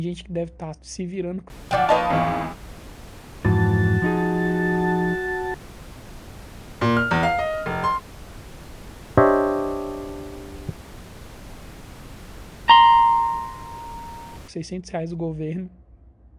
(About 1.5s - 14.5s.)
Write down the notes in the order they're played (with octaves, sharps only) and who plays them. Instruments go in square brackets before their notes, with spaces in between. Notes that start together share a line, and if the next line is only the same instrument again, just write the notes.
[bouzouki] D3 F3 F#3 [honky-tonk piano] D5 G5
[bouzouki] F3 A#3 C#5 [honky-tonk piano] B4 D#5 A5
[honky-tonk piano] G#1 E2
[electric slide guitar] F2 G#2 E3 [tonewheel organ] F#4 A5
[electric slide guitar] F3 D#4 G#4
[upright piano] A#2
F6
E2
F5
D#5
F1
C6
[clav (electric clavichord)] D4 G4 C5 C#5 D#5 E5
[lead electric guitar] A#5 C6